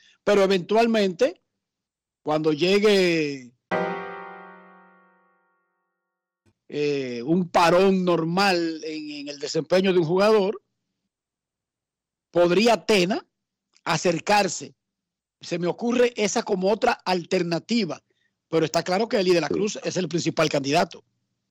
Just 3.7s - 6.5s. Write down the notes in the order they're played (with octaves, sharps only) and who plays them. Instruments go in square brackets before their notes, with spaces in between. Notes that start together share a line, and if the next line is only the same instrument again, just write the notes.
[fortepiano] F3 F#3 G4 B4 D#5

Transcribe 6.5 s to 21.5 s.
eh, un parón normal en, en el desempeño de un jugador, podría Tena acercarse. Se me ocurre esa como otra alternativa, pero está claro que Eli de la Cruz es el principal candidato.